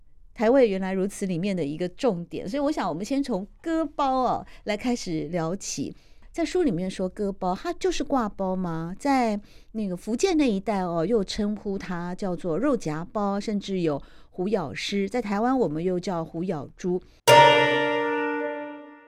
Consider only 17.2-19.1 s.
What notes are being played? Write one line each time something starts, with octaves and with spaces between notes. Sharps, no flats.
D4 A#4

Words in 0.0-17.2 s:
台味原来如此里面的一个重点，所以我想我们先从割包哦来开始聊起。在书里面说割包，它就是挂包吗？在那个福建那一带哦，又称呼它叫做肉夹包，甚至有虎咬狮，在台湾我们又叫虎咬猪。